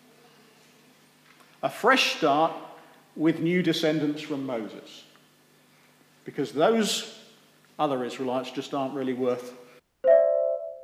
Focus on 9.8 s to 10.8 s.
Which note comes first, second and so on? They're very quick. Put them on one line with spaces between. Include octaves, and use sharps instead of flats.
C5 E5 D5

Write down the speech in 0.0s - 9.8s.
A fresh start with new descendants from Moses. Because those other Israelites just aren't really worth